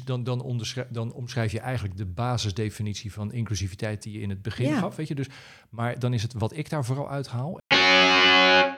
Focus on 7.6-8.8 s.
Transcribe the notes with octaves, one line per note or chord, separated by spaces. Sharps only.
C#4 F#4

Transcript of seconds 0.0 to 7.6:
Dan, dan, onderschrijf, dan omschrijf je eigenlijk de basisdefinitie van inclusiviteit die je in het begin Ja. gaf. Weet je? Dus, maar dan is het wat ik daar vooral uithaal.